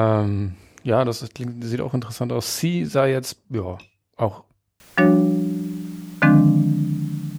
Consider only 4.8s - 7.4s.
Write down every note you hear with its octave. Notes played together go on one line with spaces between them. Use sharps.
F3 G3 D4 F#4 C#5
D3 D#3 F3 G#3 C4 D4